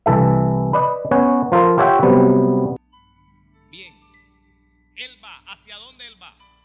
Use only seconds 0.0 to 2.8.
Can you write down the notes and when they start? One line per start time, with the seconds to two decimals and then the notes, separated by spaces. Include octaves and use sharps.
0.06 C2 E3 A4 E5
0.73 B4 D5 D#5
1.11 B3 C#4 C#5 F#5
1.52 F3 F4 A4 A#4
1.78 F4 G4 C#5 E5 F#5 G5
2.03 C3 F#3 G3 B3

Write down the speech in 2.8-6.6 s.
Bien. Él va. ¿Hacia dónde él va?